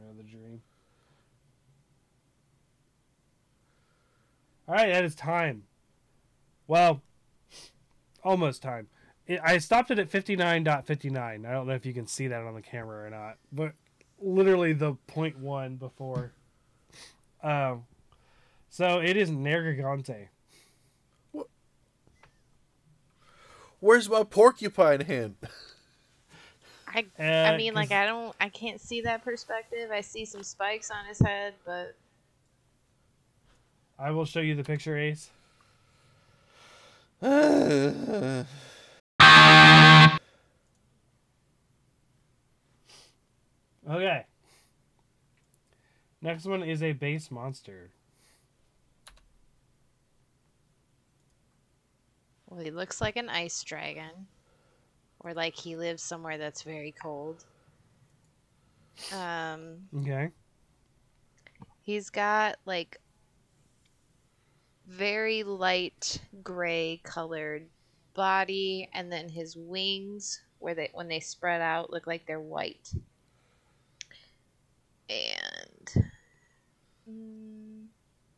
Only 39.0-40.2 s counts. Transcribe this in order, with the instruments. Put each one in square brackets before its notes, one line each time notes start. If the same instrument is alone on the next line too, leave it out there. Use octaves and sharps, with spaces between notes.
[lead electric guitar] D#2 D#3